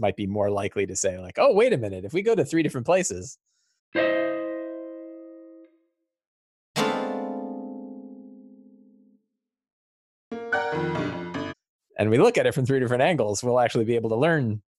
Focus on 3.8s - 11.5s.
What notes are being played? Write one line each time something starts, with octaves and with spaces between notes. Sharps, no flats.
E4 C5 C#5 D#5 E5
G#3 A3 B3 C4 D4 F4
A#3
A#4 D5 F#5 G5 F#6 G#6
F2 D#3
B1 G2
F2
G1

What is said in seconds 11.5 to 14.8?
and we look at it from three different angles, we'll actually be able to learn